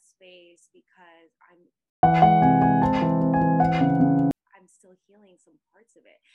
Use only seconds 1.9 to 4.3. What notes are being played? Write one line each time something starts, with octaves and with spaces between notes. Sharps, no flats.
E3 F#5
G#3 F#5
C3 G#5
G#3 G#5
C4 A5
E3
C4
G#5
E3
C4 F#5
C#3
C#3